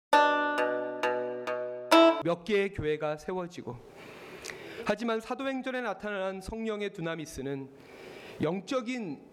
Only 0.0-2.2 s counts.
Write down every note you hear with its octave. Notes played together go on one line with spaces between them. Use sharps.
B2 D4
B2
B2
B2
D3 E4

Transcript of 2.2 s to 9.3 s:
몇 개의 교회가 세워지고 하지만 사도행전에 나타난 성령의 두나미스는 영적인